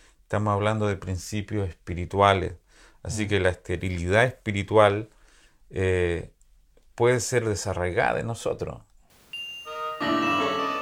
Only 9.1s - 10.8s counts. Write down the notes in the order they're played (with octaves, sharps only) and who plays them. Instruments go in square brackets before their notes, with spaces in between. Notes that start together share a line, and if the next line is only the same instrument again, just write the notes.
[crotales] F7
[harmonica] A#4 D#5
[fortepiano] D#2 A2 D4 [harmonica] D3 E5 [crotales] D6 A#6 F#7
[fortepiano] G2 [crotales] E7 F#7
[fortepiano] C#4 A4 C#5
[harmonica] B3 D5 D#5